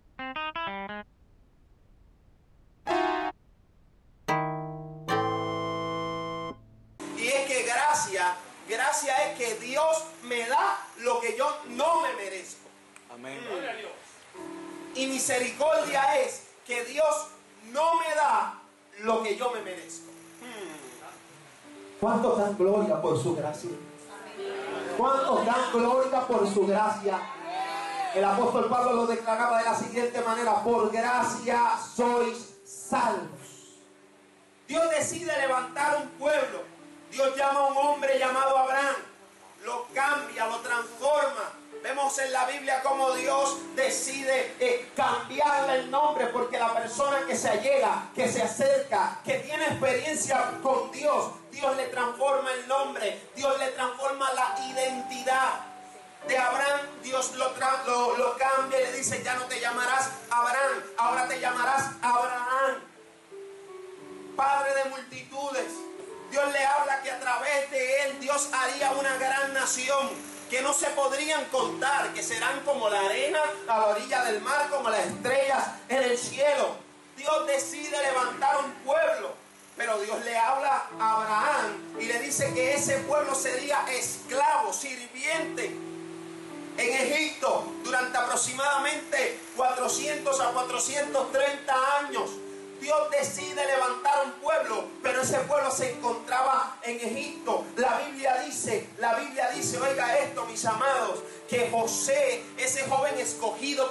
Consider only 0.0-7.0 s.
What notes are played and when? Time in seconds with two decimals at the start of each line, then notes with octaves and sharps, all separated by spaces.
0.19 C4
0.36 D#4
0.56 E4
0.67 G3
0.89 G#3
2.87 D#4 F4 F#4 E5 G#5
4.28 D#3 E4
5.08 A2 E3 C4 D5 C6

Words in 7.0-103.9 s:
Y es que gracia, gracia es que Dios me da lo que yo no me merezco. Amén. Y misericordia es que Dios no me da lo que yo me merezco. ¿Cuántos dan gloria por su gracia? ¿Cuántos dan gloria por su gracia? El apóstol Pablo lo declaraba de la siguiente manera, por gracia sois salvos. Dios decide levantar un pueblo. Dios llama a un hombre llamado Abraham. Lo cambia, lo transforma Vemos en la Biblia cómo Dios decide eh, cambiarle el nombre porque la persona que se allega, que se acerca, que tiene experiencia con Dios, Dios le transforma el nombre, Dios le transforma la identidad. De Abraham, Dios lo, lo, lo cambia y le dice, ya no te llamarás Abraham, ahora te llamarás Abraham, Padre de multitudes. Dios le habla que a través de él Dios haría una gran nación que no se podrían contar, que serán como la arena a la orilla del mar, como las estrellas en el cielo. Dios decide levantar un pueblo, pero Dios le habla a Abraham y le dice que ese pueblo sería esclavo, sirviente en Egipto durante aproximadamente 400 a 430 años. Dios decide levantar un pueblo, pero ese pueblo se encontraba en Egipto. La Biblia dice, la Biblia dice, oiga esto, mis amados, que José, ese joven escogido